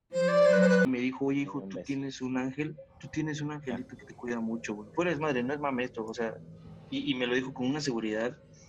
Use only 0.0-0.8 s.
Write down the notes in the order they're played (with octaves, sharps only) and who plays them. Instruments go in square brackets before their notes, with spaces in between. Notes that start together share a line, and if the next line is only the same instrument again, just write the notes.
[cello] F3 [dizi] C5
[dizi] D5
[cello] F#3 [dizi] C5
[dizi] B4
C5
B4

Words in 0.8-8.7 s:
y me dijo, oye, hijo, tú tienes un ángel, tú tienes un angelito que te cuida mucho, güey. Fuera es madre, no es mame esto, o sea, y, y me lo dijo con una seguridad.